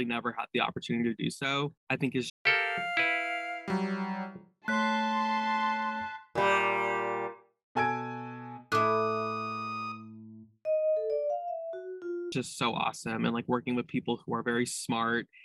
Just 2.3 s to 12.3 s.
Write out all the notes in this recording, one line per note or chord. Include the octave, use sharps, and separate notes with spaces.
G4 A4 A#4 F5
E4 B4
F#3 G3
A3 C#5 A5 C6 F#6 B6
A#2 G3
B2 A4 G#5 E6 G#6 D7
A2 E4 D6 D#6 F#6
D#5
A4
D5
F5
E5
F#4
F4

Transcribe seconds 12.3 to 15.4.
just so awesome and like working with people who are very smart